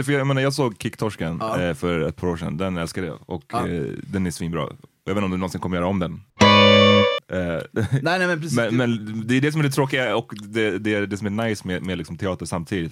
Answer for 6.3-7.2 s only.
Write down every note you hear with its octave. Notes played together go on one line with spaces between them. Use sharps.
G#2 B4 C#5 D5